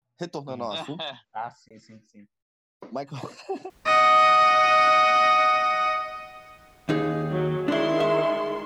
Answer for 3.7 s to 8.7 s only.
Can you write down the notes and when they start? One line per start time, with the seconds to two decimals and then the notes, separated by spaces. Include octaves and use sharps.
3.86 D#5 F#5
6.89 D#2 D#4 G#4
7.30 F#3
7.68 D#3 G#3 D4 E4 C6
8.00 E5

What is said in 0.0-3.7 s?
Retornando ao assunto. Ah, sim, sim, sim. Michael...